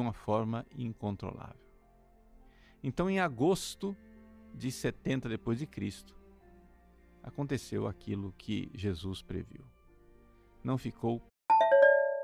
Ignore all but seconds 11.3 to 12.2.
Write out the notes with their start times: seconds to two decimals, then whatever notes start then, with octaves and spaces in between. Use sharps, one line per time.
11.50 A5
11.61 E5
11.71 C#5
11.82 D5